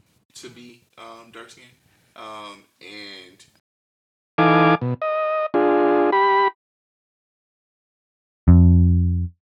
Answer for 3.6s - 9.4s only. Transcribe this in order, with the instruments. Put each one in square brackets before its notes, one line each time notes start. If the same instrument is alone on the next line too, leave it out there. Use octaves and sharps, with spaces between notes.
[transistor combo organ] E3 D#4 A4 F5 G#5 D6
B2
D#5
D4 F4 G#4
G4 B5
[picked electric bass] F2